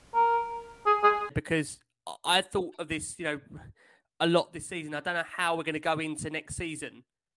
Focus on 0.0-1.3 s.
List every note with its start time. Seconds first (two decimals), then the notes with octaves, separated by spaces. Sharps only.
0.14 A#4
0.86 G#4
1.03 G#4